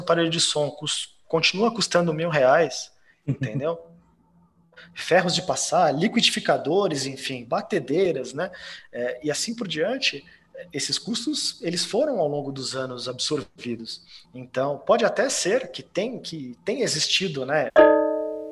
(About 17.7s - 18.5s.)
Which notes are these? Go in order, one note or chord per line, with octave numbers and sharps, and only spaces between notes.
D#4 A4 C5 D5 D#5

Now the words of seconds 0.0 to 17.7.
aparelho de som continua custando mil reais, entendeu? ferros de passar, liquidificadores, enfim, batedeiras, né? É, e assim por diante, esses custos eles foram ao longo dos anos absorvidos. Então, pode até ser que tem que tem existido, né,